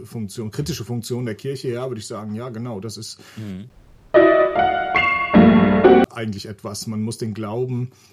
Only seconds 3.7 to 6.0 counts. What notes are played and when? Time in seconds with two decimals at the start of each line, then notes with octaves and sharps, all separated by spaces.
4.14 E4 F#4 D5 D#5
4.56 F5 F#5
4.95 C#6 C7 E7 F7
5.33 A#1 G2 A3 A#3 F4 A#6
5.84 A#3 C4 F#4 G4 F#5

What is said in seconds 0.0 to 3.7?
äh, Funktion, kritische Funktion der Kirche, ja, würde ich sagen, ja, genau, das ist mhm.